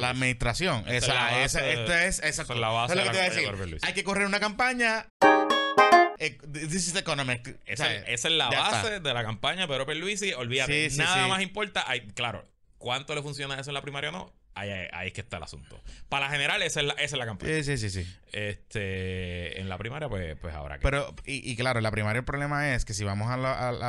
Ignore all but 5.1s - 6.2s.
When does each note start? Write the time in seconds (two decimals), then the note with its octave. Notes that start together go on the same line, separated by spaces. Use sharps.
5.22 D#4 G4 G#4 C#5 G5 A#5
5.50 C#5
5.77 G#4 C5 D#5 G5 C6
5.92 F4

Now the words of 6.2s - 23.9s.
eh, this is economic. O Esa, sea, esa es la base está. de la campaña de Pedro Pierluisi. Olvídate, Sí, sí, nada sí. más importa. Hay- claro, ¿cuánto le funciona eso en la primaria o no? Ahí, ahí- ahí es que está el asunto. Para la general, esa es la, esa es la campaña. Sí, sí, sí, sí. Este, en la primaria, pues, pues habrá que. Pero, y, y claro, la primaria el problema es que si vamos a la, a-